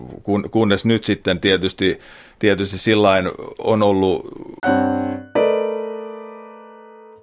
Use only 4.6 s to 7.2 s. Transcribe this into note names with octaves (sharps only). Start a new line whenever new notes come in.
G2 C4 C#5 F#5 F#6
A3 A#4 B4 D5 D#5